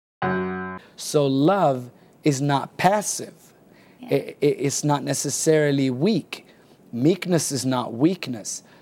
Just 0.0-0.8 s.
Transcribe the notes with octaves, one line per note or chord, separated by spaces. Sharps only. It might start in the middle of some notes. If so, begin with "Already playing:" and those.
F#2 F#5